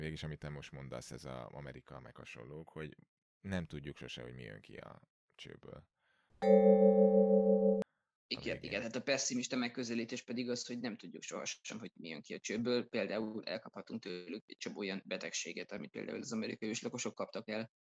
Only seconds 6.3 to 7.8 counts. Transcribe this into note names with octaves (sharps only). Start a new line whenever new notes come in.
G3 A4 C5 C#5